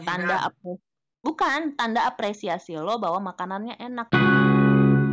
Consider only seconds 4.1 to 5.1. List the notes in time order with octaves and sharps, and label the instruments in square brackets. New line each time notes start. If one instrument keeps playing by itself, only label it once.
[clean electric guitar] C#2 F#4 G#4 B4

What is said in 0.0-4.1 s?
tanda apre- bukan tanda apresiasi lo bahwa makanannya enak.